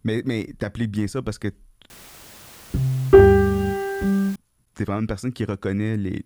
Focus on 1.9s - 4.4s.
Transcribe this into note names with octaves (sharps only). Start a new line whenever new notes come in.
C3
D2 G2 G4
G3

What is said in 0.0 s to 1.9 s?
Mais, mais t'appliques bien ça parce que